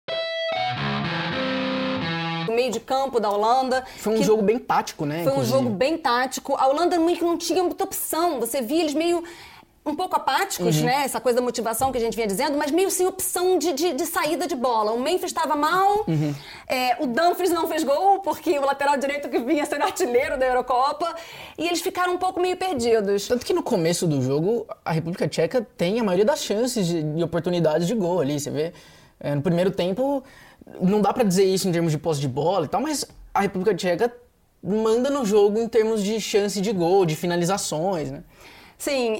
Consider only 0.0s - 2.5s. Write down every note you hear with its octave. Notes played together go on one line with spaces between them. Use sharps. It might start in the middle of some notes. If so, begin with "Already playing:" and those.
E5
B2 F#5
C#2
E3 F3
G2 C4
E3